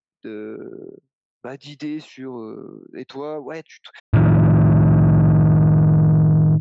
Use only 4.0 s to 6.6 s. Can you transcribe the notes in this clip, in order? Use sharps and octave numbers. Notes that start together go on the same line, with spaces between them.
A2 D#3 F3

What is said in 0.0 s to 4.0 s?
de bah, d'idées sur euh, et toi, ouais, tu,